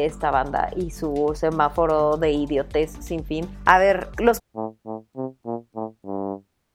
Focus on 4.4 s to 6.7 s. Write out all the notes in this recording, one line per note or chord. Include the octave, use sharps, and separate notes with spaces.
A2
A2
C3
A#2
A2
G2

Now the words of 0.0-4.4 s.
esta banda y su semáforo de idiotez sin fin. A ver, los